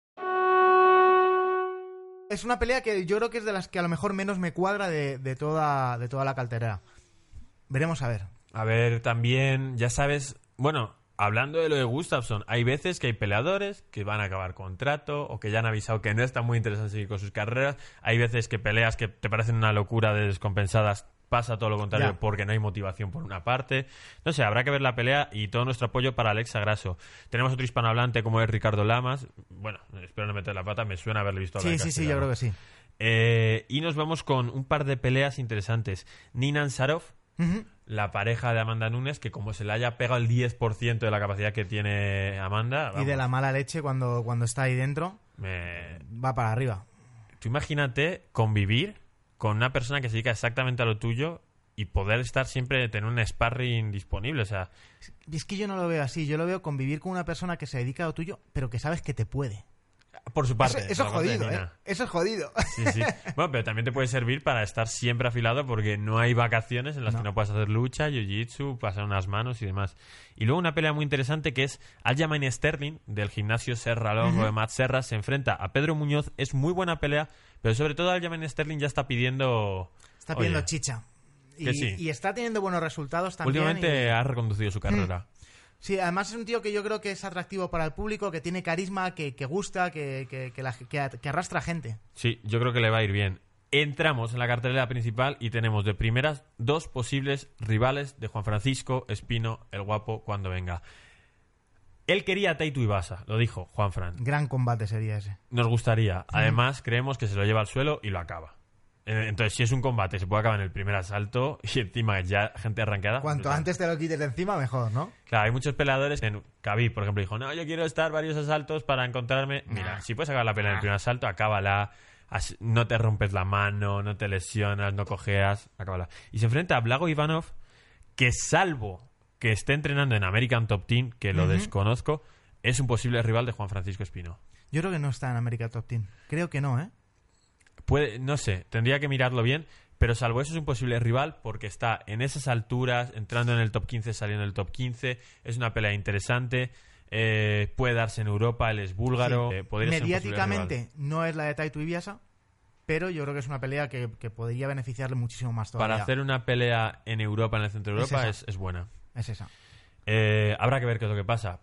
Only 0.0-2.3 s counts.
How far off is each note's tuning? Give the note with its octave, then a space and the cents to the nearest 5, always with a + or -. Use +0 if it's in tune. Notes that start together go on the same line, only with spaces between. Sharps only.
F#4 +10